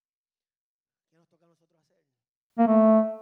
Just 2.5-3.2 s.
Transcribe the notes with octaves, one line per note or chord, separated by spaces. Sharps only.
A#3
A3